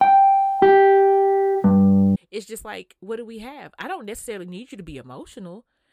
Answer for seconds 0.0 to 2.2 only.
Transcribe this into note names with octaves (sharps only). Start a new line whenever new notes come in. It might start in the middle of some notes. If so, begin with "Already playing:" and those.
G5
G4
G2